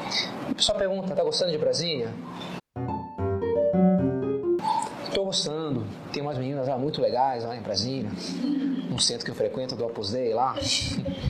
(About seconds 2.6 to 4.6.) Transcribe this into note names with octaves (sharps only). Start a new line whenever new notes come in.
B2
A5
G2
A#4
D5
F#3
C3
G#4
F4